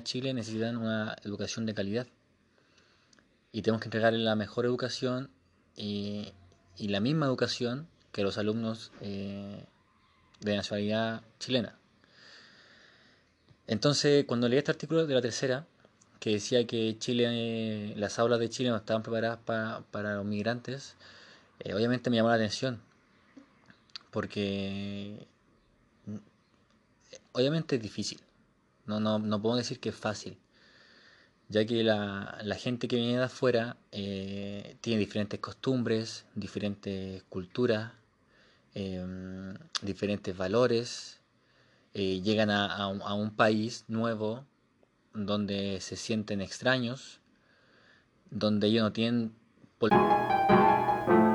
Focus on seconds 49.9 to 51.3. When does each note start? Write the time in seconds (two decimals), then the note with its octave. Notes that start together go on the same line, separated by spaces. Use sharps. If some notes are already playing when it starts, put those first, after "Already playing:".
49.91 B2 G#3 G#5
50.10 G#5
50.30 G5
50.49 B2 G#3 G5
50.61 A5
50.68 G#5
50.88 G#5
51.07 A2 F3 A3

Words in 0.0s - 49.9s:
Chile necesitan una educación de calidad. Y tenemos que entregarles la mejor educación y, la misma educación que los alumnos eh, de nacionalidad chilena. Entonces, cuando leí este artículo de la tercera, que decía que Chile, las aulas de Chile no estaban preparadas para, los migrantes, eh, obviamente me llamó la atención, porque mm, obviamente es difícil, no, no, no puedo decir que es fácil, ya que la, gente que viene de afuera eh, tiene diferentes costumbres, diferentes culturas, eh, diferentes valores, eh, llegan a, un, país nuevo donde se sienten extraños, donde ellos no tienen, por